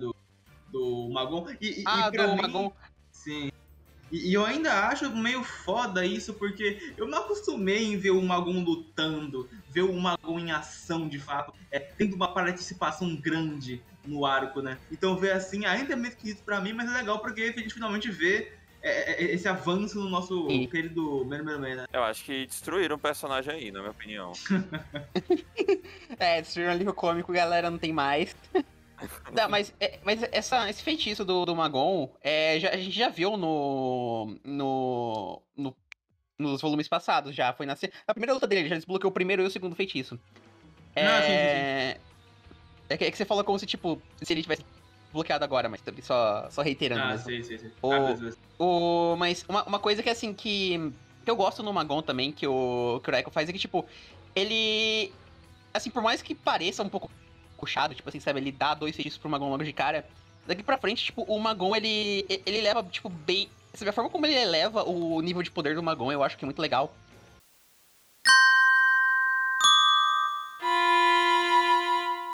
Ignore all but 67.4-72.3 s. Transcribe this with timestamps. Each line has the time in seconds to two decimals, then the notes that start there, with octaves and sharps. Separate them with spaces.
68.26 C6 G6 A#6
69.61 D6 D#6
70.63 F4 B5